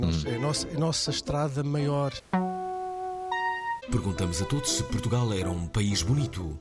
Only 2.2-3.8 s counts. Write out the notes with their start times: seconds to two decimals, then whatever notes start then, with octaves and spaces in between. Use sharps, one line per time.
2.33 F#3 F#4
3.31 A#5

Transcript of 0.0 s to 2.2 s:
Hum. É, a nossa, a nossa estrada maior.